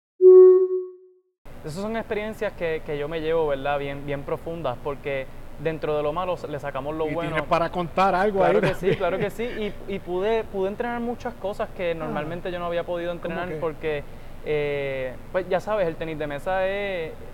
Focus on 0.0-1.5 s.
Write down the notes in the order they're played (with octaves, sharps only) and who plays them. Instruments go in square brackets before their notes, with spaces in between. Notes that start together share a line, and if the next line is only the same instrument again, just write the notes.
[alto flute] F#4